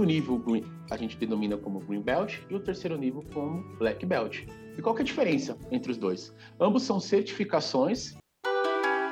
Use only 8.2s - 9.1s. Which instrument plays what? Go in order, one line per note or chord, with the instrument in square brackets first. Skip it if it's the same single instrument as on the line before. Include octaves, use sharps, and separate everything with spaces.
[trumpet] G4 [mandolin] B4
[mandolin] E4
C#4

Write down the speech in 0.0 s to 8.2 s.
nível a gente denomina como Green Belt e o terceiro nível como Black Belt. E qual é a diferença entre os dois? Ambos são certificações